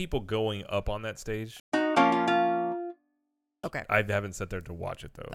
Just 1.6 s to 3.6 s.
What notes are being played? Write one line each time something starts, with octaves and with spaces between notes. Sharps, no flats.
D#4 F#4
F3 A#3 C#4 F4
F4
F4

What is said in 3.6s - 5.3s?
Okay. I haven't sat there to watch it though.